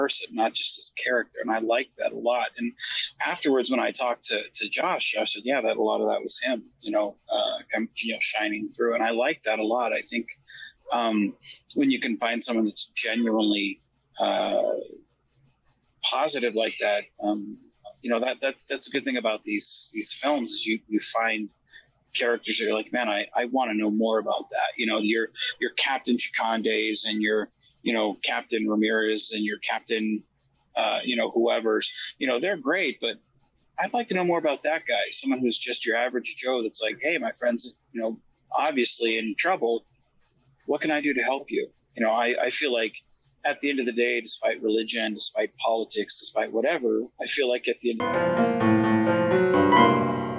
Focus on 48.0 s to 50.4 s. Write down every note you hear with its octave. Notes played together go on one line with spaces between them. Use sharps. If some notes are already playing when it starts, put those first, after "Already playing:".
Already playing: G#2 B3 C6
F3
A#3
A2
A2
F3
F#3
G2
B5
A#3 C6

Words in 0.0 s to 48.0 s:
person, not just as a character, and I liked that a lot. And afterwards, when I talked to, to Josh, I said, "Yeah, that a lot of that was him, you know, uh, you know, shining through." And I liked that a lot. I think um, when you can find someone that's genuinely uh, positive like that, um, you know that that's that's a good thing about these these films is you you find characters that are like, man, I, I want to know more about that. You know, your your Captain Chikandes and your you know Captain Ramirez and your Captain uh, you know whoever's you know they're great, but I'd like to know more about that guy. Someone who's just your average Joe that's like, hey, my friend's you know obviously in trouble. What can I do to help you? You know, I, I feel like at the end of the day, despite religion, despite politics, despite whatever, I feel like at the end